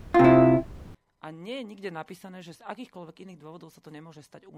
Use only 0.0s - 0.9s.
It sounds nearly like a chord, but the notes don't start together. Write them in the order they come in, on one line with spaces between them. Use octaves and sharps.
F4 C3 E4